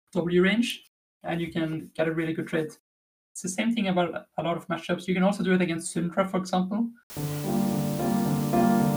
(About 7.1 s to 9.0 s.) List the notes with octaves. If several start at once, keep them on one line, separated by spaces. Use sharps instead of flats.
D3
G3 A#3 F4
D3
G3 A#3 F4
D3
G3 A#3 F4
D3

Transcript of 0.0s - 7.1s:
W range and you can get a really good trade. It's the same thing about a lot of matchups. You can also do it against Syndra, for example.